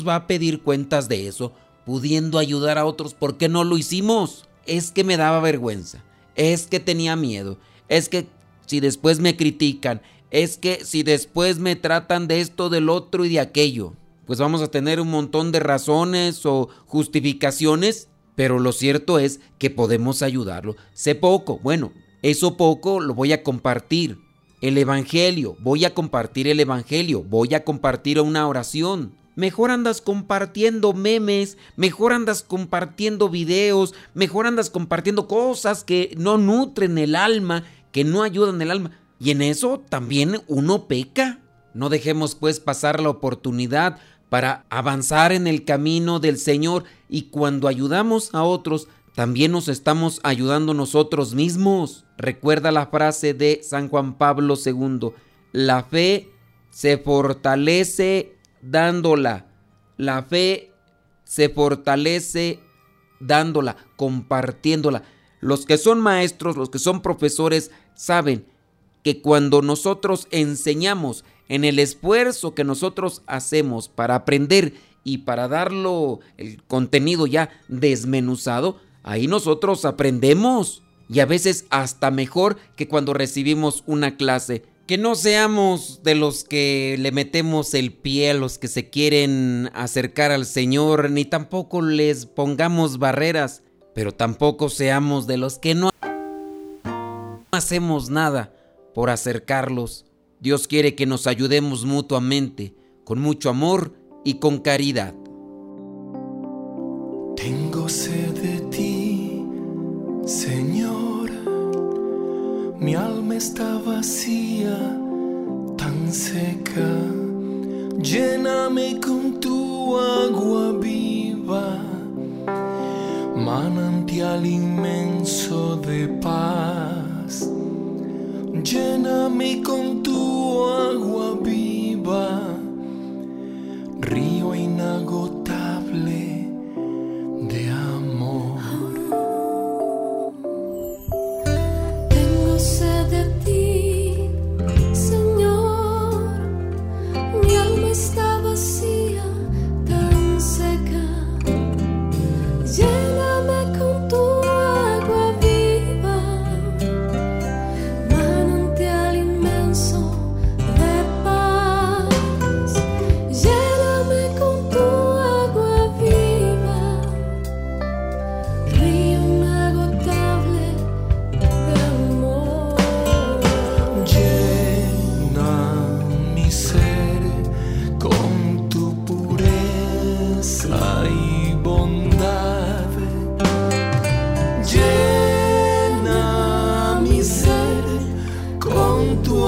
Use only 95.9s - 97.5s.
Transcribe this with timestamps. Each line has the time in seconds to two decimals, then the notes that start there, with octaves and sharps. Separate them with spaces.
96.03 D#4 G4 G5
96.85 G#2 A#3 F4 A#5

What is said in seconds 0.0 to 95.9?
va a pedir cuentas de eso, pudiendo ayudar a otros. ¿Por qué no lo hicimos? Es que me daba vergüenza, es que tenía miedo, es que si después me critican, es que si después me tratan de esto, del otro y de aquello, pues vamos a tener un montón de razones o justificaciones pero lo cierto es que podemos ayudarlo. Sé poco, bueno, eso poco lo voy a compartir. El Evangelio, voy a compartir el Evangelio, voy a compartir una oración. Mejor andas compartiendo memes, mejor andas compartiendo videos, mejor andas compartiendo cosas que no nutren el alma, que no ayudan el alma. Y en eso también uno peca. No dejemos pues pasar la oportunidad para avanzar en el camino del Señor y cuando ayudamos a otros, también nos estamos ayudando nosotros mismos. Recuerda la frase de San Juan Pablo II, la fe se fortalece dándola, la fe se fortalece dándola, compartiéndola. Los que son maestros, los que son profesores, saben que cuando nosotros enseñamos en el esfuerzo que nosotros hacemos para aprender y para darlo el contenido ya desmenuzado, ahí nosotros aprendemos. Y a veces hasta mejor que cuando recibimos una clase. Que no seamos de los que le metemos el pie a los que se quieren acercar al Señor, ni tampoco les pongamos barreras, pero tampoco seamos de los que no